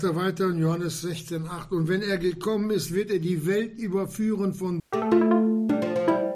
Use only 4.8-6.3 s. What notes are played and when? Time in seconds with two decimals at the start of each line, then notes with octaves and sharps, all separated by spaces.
4.92 A3 G4
5.02 A4
5.12 A3 F4
5.21 E4
5.31 F4
5.69 G3 D4
5.82 F3
5.96 F3
6.08 G3 E4